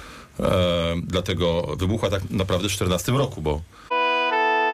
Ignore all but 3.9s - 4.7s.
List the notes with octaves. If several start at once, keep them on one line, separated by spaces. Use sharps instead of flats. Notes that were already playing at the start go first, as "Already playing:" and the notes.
Already playing: B3 E4 B4
A4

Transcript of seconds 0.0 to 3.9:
E, dlatego wybuchła tak naprawdę w 2014 roku, bo,